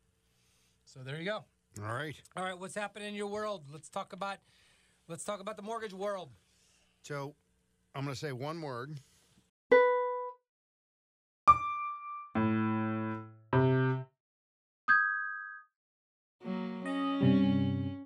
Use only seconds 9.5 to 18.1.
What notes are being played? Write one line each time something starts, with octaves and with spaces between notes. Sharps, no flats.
B4
D6
A2
C3
D#6 G6 G#6
F#3 A#3
C#4 D#5
G2 C3 G3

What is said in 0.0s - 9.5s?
So there you go. All right. All right, what's happening in your world? Let's talk about let's talk about the mortgage world. So I'm going to say one word,